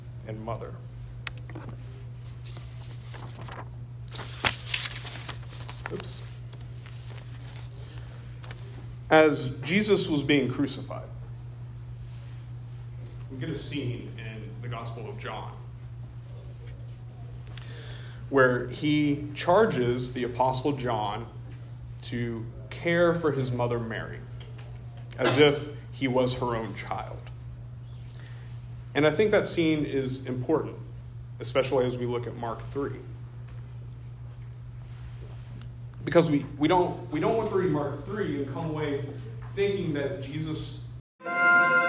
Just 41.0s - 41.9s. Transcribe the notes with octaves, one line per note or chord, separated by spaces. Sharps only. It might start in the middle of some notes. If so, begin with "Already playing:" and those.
C5 F5